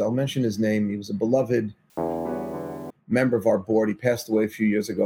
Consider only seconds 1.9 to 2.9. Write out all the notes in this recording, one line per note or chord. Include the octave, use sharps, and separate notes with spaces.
E2 D3
G3 B3 F#4 C#5
D3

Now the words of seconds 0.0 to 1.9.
I'll mention his name. He was a beloved